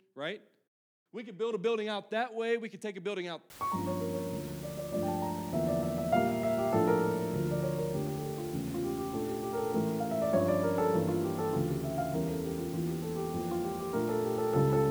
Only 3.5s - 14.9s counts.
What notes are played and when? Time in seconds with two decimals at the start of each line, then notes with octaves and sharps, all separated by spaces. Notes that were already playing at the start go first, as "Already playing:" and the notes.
3.61 C#6
3.72 G2 F3 A#3 C#4 A#5
3.87 C#5
4.00 A#4
4.14 C#5
4.32 D2 D3 F3
4.63 D5
4.77 D5
4.92 G2 F3 A3 D4 D5
5.02 G5
5.08 A5
5.22 A#5
5.52 E2 D3 F3 A#3 E5
5.68 D5
5.82 E5
5.98 E5
6.12 A#2 G3 A#3 F5
6.28 E5
6.43 E5
6.58 G4
6.73 A2 F3 A#3 D4 A4
6.87 A#4
7.33 D2 D3 F3
7.51 D5
7.63 C#5
7.78 A#4
7.93 F2 D3 A3 D4 G4
8.07 G4
8.17 A4
8.23 G4
8.38 F4
8.53 E2 C#3 E3 A3 C#4
8.74 F4
8.83 G4
8.98 G4
9.13 A#2 A3 D4 A4
9.28 G4
9.43 G4
9.53 A#4
9.57 A4
9.73 A2 E3 A3 C#4 A#4
10.00 F5
10.11 E5
10.22 D5
10.33 G2 F3 C#4 C#5
10.48 D5
10.63 A#4
10.78 A4
10.94 G2 E3 A#3
11.08 F4
11.24 G4
11.39 A4
11.53 D2 C#3 E3 F4
11.68 G4
11.84 E5
11.98 F5
12.13 E2 E3 G3 C#4 A#4
12.29 A4
12.44 G4
12.58 F4
12.73 E2 E3 A#3 F4
12.89 G4
13.03 A4
13.16 G4
13.33 F2 E3 A#3
13.51 F4
13.63 G4
13.79 G4
13.93 A#2 A3 D4 A#4
14.09 A4
14.23 G4
14.38 A4
14.53 C#2 C#3 G3 A4
14.73 A4